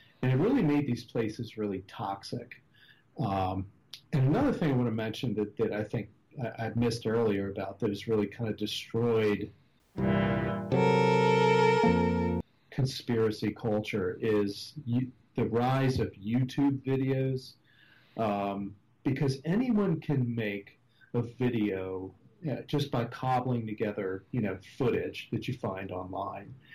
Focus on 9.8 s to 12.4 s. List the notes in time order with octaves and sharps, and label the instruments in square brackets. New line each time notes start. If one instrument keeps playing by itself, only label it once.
[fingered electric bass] C2 [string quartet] G2 A#2 E3
[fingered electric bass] C3 F#3 [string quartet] A4 A#4
[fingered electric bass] F2 F3 A#3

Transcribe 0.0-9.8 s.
and it really made these places really toxic. Um, and another thing I want to mention that, that I think I, I missed earlier about that has really kind of destroyed